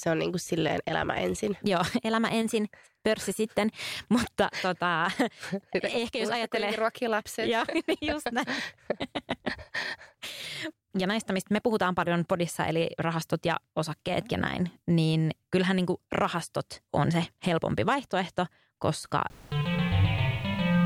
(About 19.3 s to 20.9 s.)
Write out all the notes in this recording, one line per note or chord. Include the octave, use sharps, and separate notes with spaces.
D3
F3
D#3
G2
A2
C3
G3
F3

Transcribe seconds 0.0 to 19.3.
se on niin kuin silleen elämä ensin. Joo, elämä ensin, pörssi sitten, mutta tota, ehkä jos ajattelee... Ruokilapset. Joo, just näin. ja näistä, mistä me puhutaan paljon podissa, eli rahastot ja osakkeet ja näin, niin kyllähän niin kuin rahastot on se helpompi vaihtoehto, koska